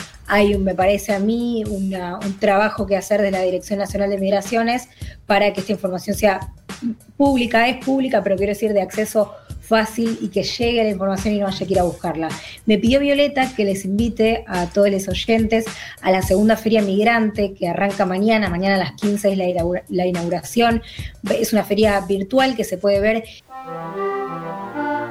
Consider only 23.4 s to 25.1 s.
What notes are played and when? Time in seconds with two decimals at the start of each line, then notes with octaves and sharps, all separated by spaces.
23.49 C4
23.65 E3
23.80 G3
23.95 G4
24.11 C4
24.27 E3
24.41 G3
24.57 A#2
24.74 D4
24.89 A#2